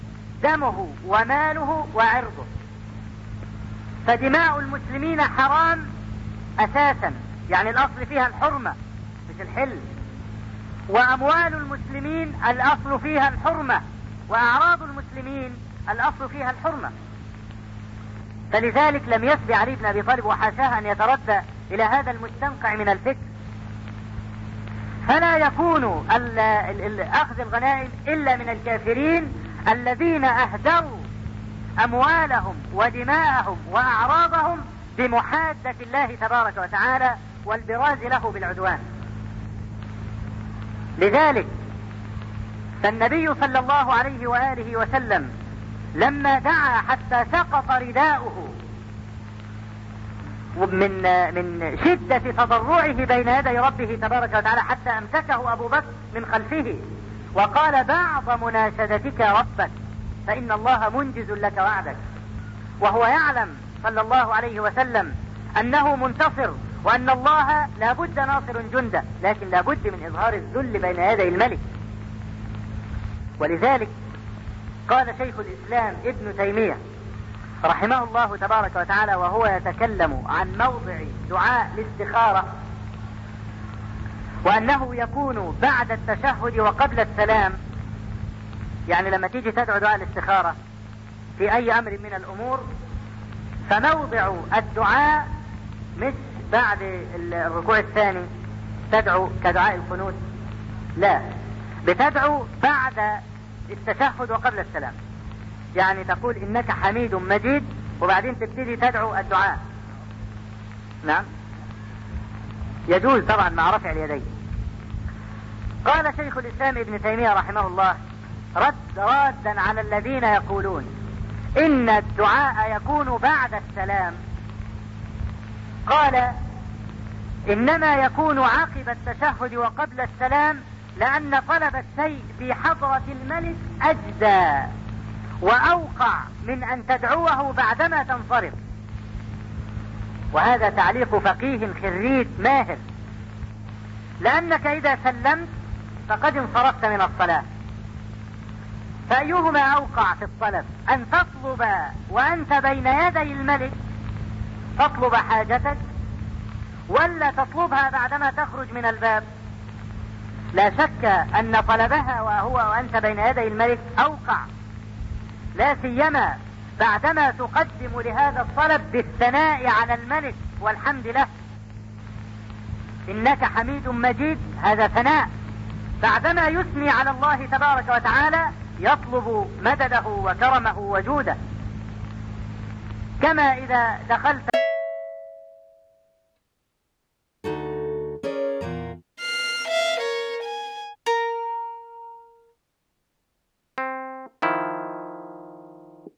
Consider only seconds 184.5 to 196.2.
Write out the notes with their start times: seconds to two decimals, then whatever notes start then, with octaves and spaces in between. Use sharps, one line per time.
184.53 C#5 E5
187.44 D2 D#4 F#4 A4
188.23 C#4 G#4 A#4 C#5 D5
188.61 E2 A#2 A#3 A#5
189.20 F6 C7
189.68 E5 F5
190.00 A#4 C#5
190.43 G#5
191.06 A#4 A#5
193.78 C4
194.42 D#3 F3 E4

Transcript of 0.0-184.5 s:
دمه وماله وعرضه. فدماء المسلمين حرام أساسا. يعني الأصل فيها الحرمة مش الحل. وأموال المسلمين الأصل فيها الحرمة. وأعراض المسلمين الأصل فيها الحرمة. فلذلك لم يسبي علي بن أبي طالب وحاشاه أن يتردى إلى هذا المستنقع من الفكر فلا يكون أخذ الغنائم إلا من الكافرين الذين أهدروا أموالهم ودماءهم وأعراضهم بمحادة الله تبارك وتعالى والبراز له بالعدوان. لذلك فالنبي صلى الله عليه وآله وسلم لما دعا حتى سقط رداؤه. من من شدة تضرعه بين يدي ربه تبارك وتعالى حتى أمسكه أبو بكر من خلفه. وقال بعض مناشدتك ربك فإن الله منجز لك وعدك. وهو يعلم صلى الله عليه وسلم أنه منتصر وأن الله لابد ناصر جنده لكن لابد من إظهار الذل بين يدي الملك. ولذلك قال شيخ الإسلام ابن تيمية رحمه الله تبارك وتعالى وهو يتكلم عن موضع دعاء الاستخارة وأنه يكون بعد التشهد وقبل السلام. يعني لما تيجي تدعو دعاء الاستخارة في أي أمر من الأمور فموضع الدعاء مش بعد الركوع الثاني تدعو كدعاء القنوت لا. بتدعو بعد التشهد وقبل السلام. يعني تقول إنك حميد مجيد وبعدين تبتدي تدعو الدعاء. نعم. يجوز طبعا مع رفع اليدين. قال شيخ الإسلام ابن تيمية رحمه الله رد رادا على الذين يقولون إن الدعاء يكون بعد السلام. قال إنما يكون عقب التشهد وقبل السلام لأن طلب الشيء في حضرة الملك اجدى وأوقع من أن تدعوه بعدما تنصرف. وهذا تعليق فقيه خريج ماهر. لأنك إذا سلمت فقد انصرفت من الصلاة. فأيهما أوقع في الطلب؟ أن تطلب وأنت بين يدي الملك تطلب حاجتك ولا تطلبها بعدما تخرج من الباب؟ لا شك أن طلبها وهو وأنت بين يدي الملك أوقع. لا سيما بعدما تقدم لهذا الطلب بالثناء على الملك والحمد له. إنك حميد مجيد هذا ثناء. بعدما يثني على الله تبارك وتعالى يطلب مدده وكرمه وجوده. كما إذا دخلت